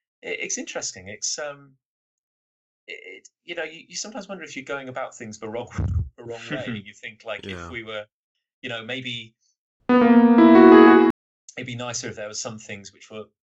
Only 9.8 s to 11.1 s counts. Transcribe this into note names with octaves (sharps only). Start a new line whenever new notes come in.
B3
A#3
E4
F#4
G#4
F#4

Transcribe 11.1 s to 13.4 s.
it'd be nicer if there was some things which were